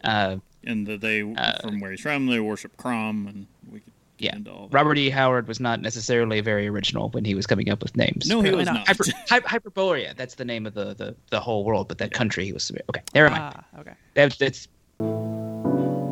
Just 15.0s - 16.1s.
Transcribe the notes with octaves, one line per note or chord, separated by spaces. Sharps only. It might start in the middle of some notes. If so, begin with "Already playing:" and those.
Already playing: A2 E3 A3 E4
C#3 F#3 B3 D4